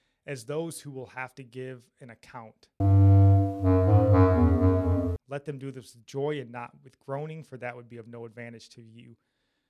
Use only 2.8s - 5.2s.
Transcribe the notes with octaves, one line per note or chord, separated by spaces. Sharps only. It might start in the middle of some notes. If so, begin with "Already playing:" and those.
Already playing: G2
F#2
G#2
F#2
E2
F#2
F2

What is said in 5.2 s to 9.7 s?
Let them do this with joy and not with groaning, for that would be of no advantage to you.